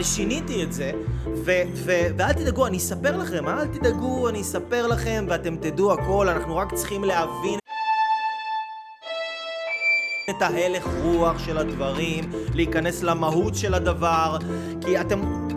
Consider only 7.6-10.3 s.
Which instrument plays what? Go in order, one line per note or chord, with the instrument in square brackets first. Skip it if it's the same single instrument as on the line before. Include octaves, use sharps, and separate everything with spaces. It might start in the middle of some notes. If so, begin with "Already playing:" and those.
[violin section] A5
E5
D7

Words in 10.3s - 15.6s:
את ההלך רוח של הדברים, להיכנס למהות של הדבר, כי אתם,